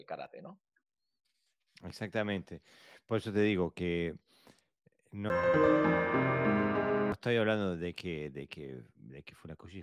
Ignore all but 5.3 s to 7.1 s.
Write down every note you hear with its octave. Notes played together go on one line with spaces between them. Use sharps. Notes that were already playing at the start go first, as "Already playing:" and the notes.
Already playing: F2 C5
C5
D#3
D5
F2
C3
G#2
G#3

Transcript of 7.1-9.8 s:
estoy hablando de que, de que, de que Funakoshi